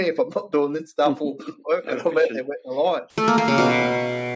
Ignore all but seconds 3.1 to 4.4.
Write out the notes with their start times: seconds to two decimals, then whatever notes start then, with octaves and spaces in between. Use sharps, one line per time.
3.18 A3
3.28 A#3
3.38 A#3
3.48 C#3
3.58 B2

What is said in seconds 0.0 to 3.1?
if I'm not doing this stuff or working, I'm out there wetting the line,